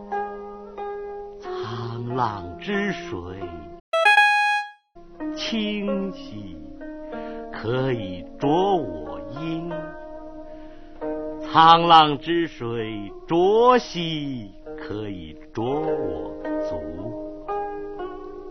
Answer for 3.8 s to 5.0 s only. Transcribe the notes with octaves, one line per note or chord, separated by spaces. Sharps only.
E5
G#5
G#5